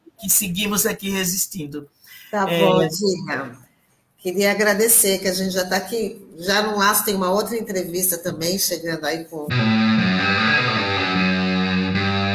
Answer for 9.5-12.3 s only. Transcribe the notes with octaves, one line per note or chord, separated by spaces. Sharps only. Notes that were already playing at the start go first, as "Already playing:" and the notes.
B2
A2
F#2
G2
A2
D3
B2
A2
G2
F#2
F#2
G2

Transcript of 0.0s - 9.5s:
que seguimos aqui resistindo. Tá é, bom, é, Diga. Queria agradecer que a gente já está aqui, já no laço tem uma outra entrevista também chegando aí com.